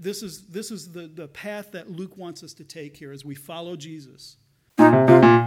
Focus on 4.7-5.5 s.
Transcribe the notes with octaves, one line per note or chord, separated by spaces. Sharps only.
A#2 D#4
C3
C3 F4
A#2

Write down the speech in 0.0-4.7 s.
this is, this is the, the path that Luke wants us to take here as we follow Jesus